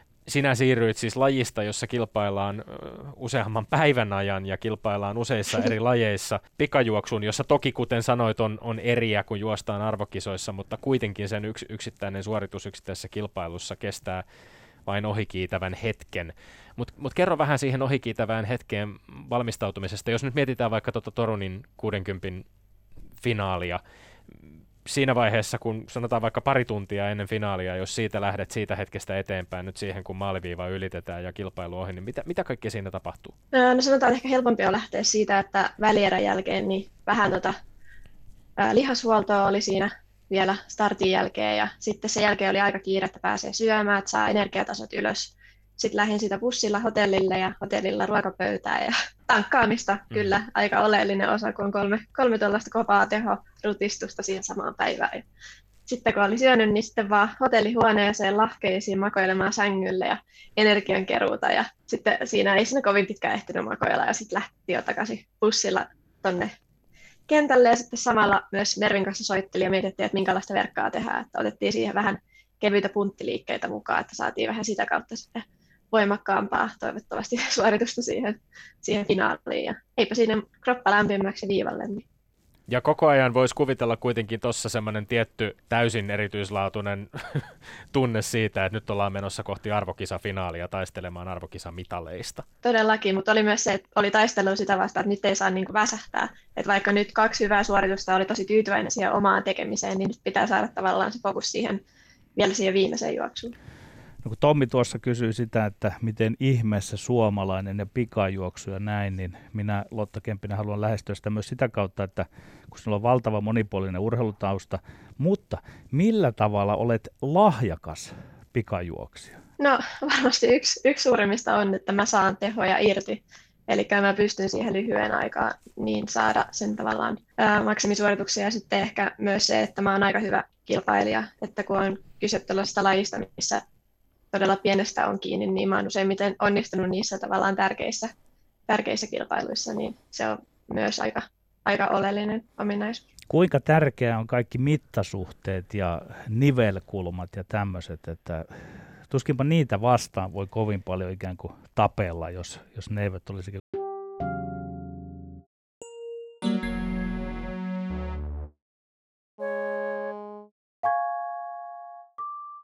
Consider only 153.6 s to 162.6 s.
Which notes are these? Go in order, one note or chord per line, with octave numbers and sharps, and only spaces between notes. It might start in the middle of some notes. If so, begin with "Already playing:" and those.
G4
E2 C#3 F#3 F5
A#4
F#3 G3 A#3 D5
E1 A#3 G#6 C7
D2
G#3 C#5
F5 G#5 C#6 G#6
D6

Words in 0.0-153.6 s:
sinä siirryit siis lajista, jossa kilpaillaan useamman päivän ajan ja kilpaillaan useissa eri lajeissa pikajuoksuun, jossa toki kuten sanoit on, on eriä kuin juostaan arvokisoissa, mutta kuitenkin sen yks, yksittäinen suoritus yksittäisessä kilpailussa kestää vain ohikiitävän hetken. Mutta mut kerro vähän siihen ohikiitävään hetkeen valmistautumisesta. Jos nyt mietitään vaikka tuota Torunin 60 finaalia, siinä vaiheessa, kun sanotaan vaikka pari tuntia ennen finaalia, jos siitä lähdet siitä hetkestä eteenpäin nyt siihen, kun maaliviiva ylitetään ja kilpailu ohi, niin mitä, mitä kaikkea siinä tapahtuu? No sanotaan, että ehkä helpompi on lähteä siitä, että välierän jälkeen niin vähän tota, ää, lihashuoltoa oli siinä vielä startin jälkeen ja sitten sen jälkeen oli aika kiire, että pääsee syömään, että saa energiatasot ylös sitten lähdin sitä bussilla hotellille ja hotellilla ruokapöytään ja tankkaamista mm. kyllä aika oleellinen osa, kun on kolme, kolme tuollaista kovaa rutistusta siihen samaan päivään. sitten kun oli syönyt, niin sitten vaan hotellihuoneeseen lahkeisiin makoilemaan sängylle ja energiankeruuta. Ja sitten siinä ei siinä kovin pitkään ehtinyt makoilla ja sitten lähti jo takaisin bussilla tonne kentälle ja sitten samalla myös Mervin kanssa soitteli ja mietittiin, että minkälaista verkkaa tehdään. Että otettiin siihen vähän kevyitä punttiliikkeitä mukaan, että saatiin vähän sitä kautta sitten voimakkaampaa toivottavasti suoritusta siihen, siihen finaaliin. Ja eipä siinä kroppa lämpimäksi viivalle. Niin. Ja koko ajan voisi kuvitella kuitenkin tuossa semmoinen tietty täysin erityislaatuinen tunne siitä, että nyt ollaan menossa kohti arvokisafinaalia taistelemaan arvokisamitaleista. Todellakin, mutta oli myös se, että oli taistelu sitä vastaan, että nyt ei saa niin kuin väsähtää. Että vaikka nyt kaksi hyvää suoritusta oli tosi tyytyväinen siihen omaan tekemiseen, niin nyt pitää saada tavallaan se fokus siihen vielä siihen viimeiseen juoksuun. No kun Tommi tuossa kysyi sitä, että miten ihmeessä suomalainen ja pikajuoksu ja näin, niin minä Lotta Kemppinen haluan lähestyä sitä myös sitä kautta, että kun sinulla on valtava monipuolinen urheilutausta, mutta millä tavalla olet lahjakas pikajuoksija? No varmasti yksi, yksi suurimmista on, että mä saan tehoja irti. Eli mä pystyn siihen lyhyen aikaan niin saada sen tavallaan ää, maksimisuorituksia ja sitten ehkä myös se, että mä oon aika hyvä kilpailija, että kun on kyse tällaisesta lajista, missä todella pienestä on kiinni, niin mä oon useimmiten onnistunut niissä tavallaan tärkeissä, tärkeissä kilpailuissa, niin se on myös aika, aika oleellinen ominaisuus. Kuinka tärkeää on kaikki mittasuhteet ja nivelkulmat ja tämmöiset, että tuskinpa niitä vastaan voi kovin paljon ikään kuin tapella, jos, jos ne eivät olisi ikään